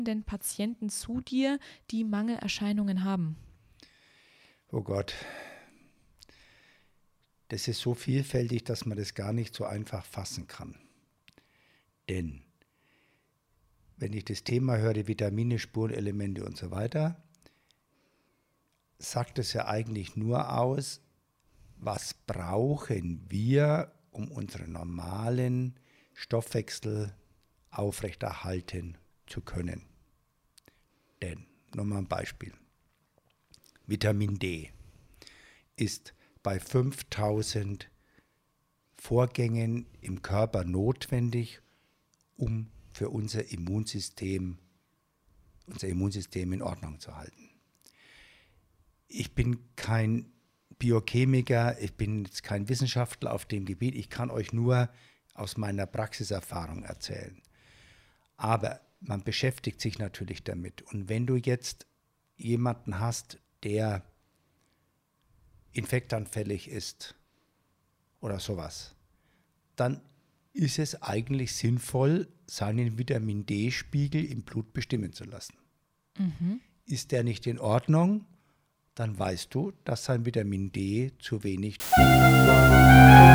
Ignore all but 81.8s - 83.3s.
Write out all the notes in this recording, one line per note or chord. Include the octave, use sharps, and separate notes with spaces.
F#5
C2 F5
C2 F5
C3 F5
C2 F#5
G5
C2
G#5
F3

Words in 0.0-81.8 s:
denn Patienten zu dir, die Mangelerscheinungen haben? Oh Gott. Das ist so vielfältig, dass man das gar nicht so einfach fassen kann. Denn wenn ich das Thema höre, Vitamine, Spurenelemente und so weiter, sagt es ja eigentlich nur aus, was brauchen wir, um unseren normalen Stoffwechsel aufrechterhalten zu können. Denn, nochmal ein Beispiel. Vitamin D ist bei 5000 Vorgängen im Körper notwendig, um für unser Immunsystem, unser Immunsystem in Ordnung zu halten. Ich bin kein Biochemiker, ich bin jetzt kein Wissenschaftler auf dem Gebiet, ich kann euch nur aus meiner Praxiserfahrung erzählen. Aber man beschäftigt sich natürlich damit. Und wenn du jetzt jemanden hast, der infektanfällig ist oder sowas, dann ist es eigentlich sinnvoll, seinen Vitamin D-Spiegel im Blut bestimmen zu lassen. Mhm. Ist der nicht in Ordnung, dann weißt du, dass sein Vitamin D zu wenig